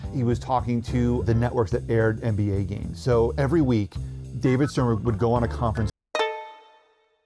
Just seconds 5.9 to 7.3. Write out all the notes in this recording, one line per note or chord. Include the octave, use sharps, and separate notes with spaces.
A4 D#5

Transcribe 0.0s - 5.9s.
He was talking to the networks that aired NBA games. So every week, David Stern would go on a conference